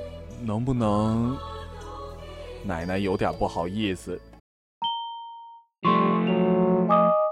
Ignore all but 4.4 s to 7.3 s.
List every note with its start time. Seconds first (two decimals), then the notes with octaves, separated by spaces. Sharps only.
4.82 A#5 G7
5.85 F3 G3 A3 C6 C#6
6.27 F#3 F7
6.89 D#5 G#5 D6 D#6